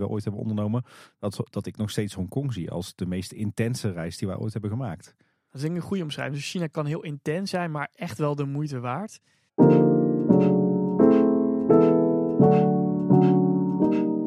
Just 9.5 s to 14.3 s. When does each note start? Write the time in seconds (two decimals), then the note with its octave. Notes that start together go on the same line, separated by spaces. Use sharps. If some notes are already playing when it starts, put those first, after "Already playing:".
9.58 D3 F3 A#3 D#4 G4
10.29 C#3 F#3 A3 D4
10.99 A3 C4 E4 G#4
11.69 E3 G#3 B3 E4 A4
12.39 D3 F#3 A3 D4 F#4
13.10 D3 F#3 A3 C#4 F#4
13.80 G3 A#3 D#4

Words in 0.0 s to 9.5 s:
we ooit hebben ondernomen, dat, dat ik nog steeds Hongkong zie als de meest intense reis die wij ooit hebben gemaakt. Dat is denk ik een goede omschrijving. Dus China kan heel intens zijn, maar echt wel de moeite waard.